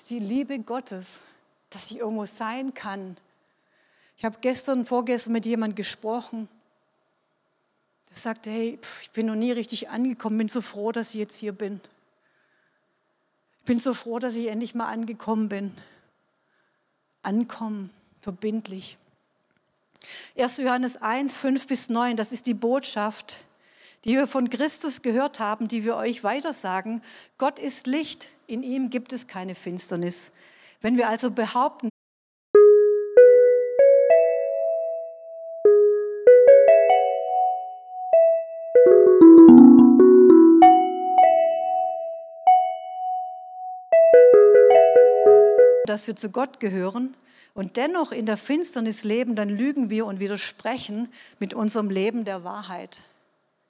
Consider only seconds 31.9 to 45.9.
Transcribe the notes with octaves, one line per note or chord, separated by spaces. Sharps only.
G#4
B4
C#5
E5
G#4
B4
C#5
E5
F#5
E5
B4
F#4
G#4
F#4
E4
E4
B3
C#4
B3
F#4
E4
F#5
F#5
E5
F#5
E5
B4
G#4
B4
F#5
E5
B4
G#4
B4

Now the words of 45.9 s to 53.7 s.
dass wir zu Gott gehören und dennoch in der Finsternis leben, dann lügen wir und widersprechen mit unserem Leben der Wahrheit.